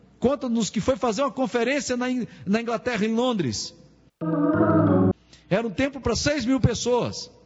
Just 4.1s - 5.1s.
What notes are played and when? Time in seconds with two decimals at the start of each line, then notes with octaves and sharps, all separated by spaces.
4.21 E3 D#4
4.33 D4
4.44 D#4
4.53 G#2 F4
4.62 E4
4.70 D#4
4.79 D4
4.87 F#3 C#4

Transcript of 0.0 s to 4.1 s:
conta-nos que foi fazer uma conferência na, na Inglaterra, em Londres.